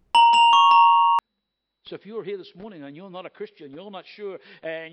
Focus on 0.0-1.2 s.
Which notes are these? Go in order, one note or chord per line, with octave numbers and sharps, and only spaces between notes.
A#5 F#7
A#5 F7
C#6
A#5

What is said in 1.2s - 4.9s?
So if you're here this morning and you're not a Christian, you're not sure, and